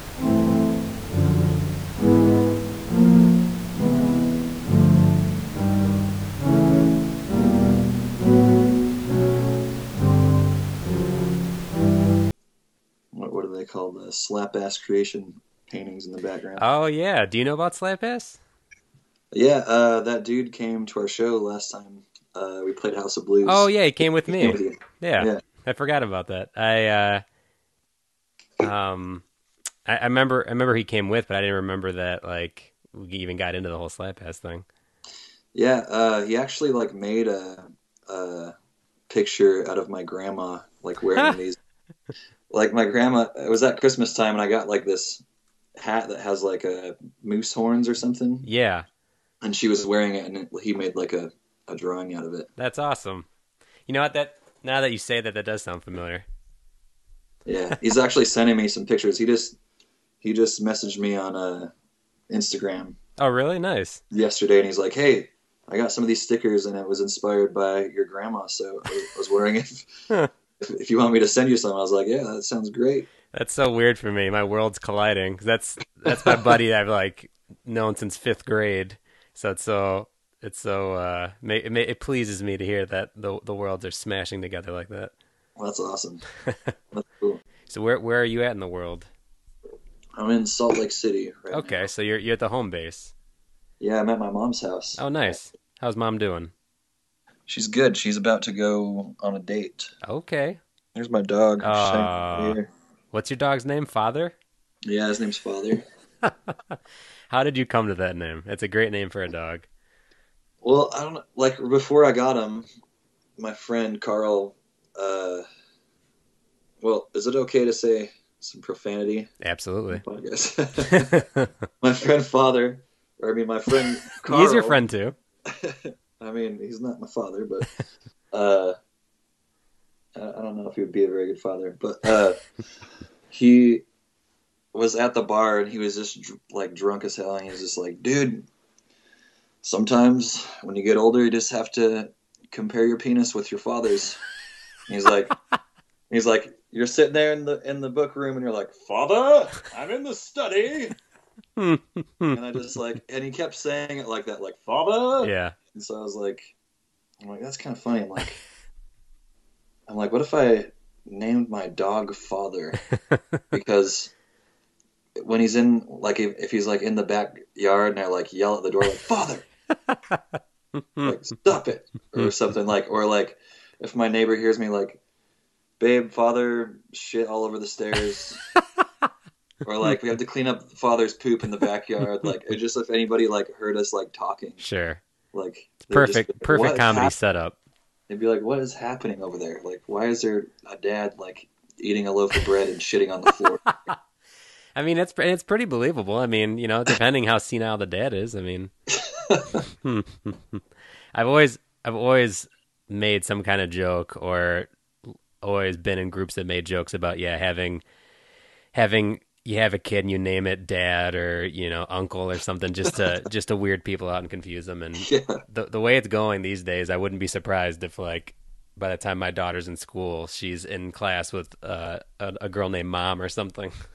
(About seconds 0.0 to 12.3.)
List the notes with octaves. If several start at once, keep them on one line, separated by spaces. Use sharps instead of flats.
G2 E3 A3 C4
F#2 D3 F3
G#2 E3 G#3 B3
A2 F3 A#3
C3 E3 G#3 B3
G2 D3 F3 A3
G2 D#3 G3
C#3 E3 A3 C#4
E2 B2 G3 A#3
A2 F#3 B3
B2 F#3 A3 C#4
G2 D3 G3 C4
F#2 C#3 F3
G2 E3 G3